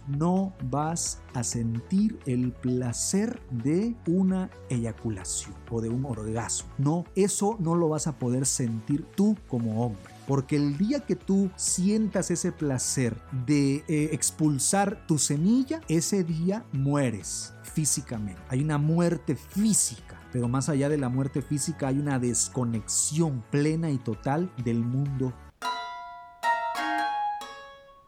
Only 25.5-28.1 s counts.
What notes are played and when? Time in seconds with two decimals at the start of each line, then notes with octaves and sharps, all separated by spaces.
25.62 F5 B5
26.43 E5 F5 A#5
26.75 D#4 F5 G#5 C#6
26.98 G#5
27.41 C#5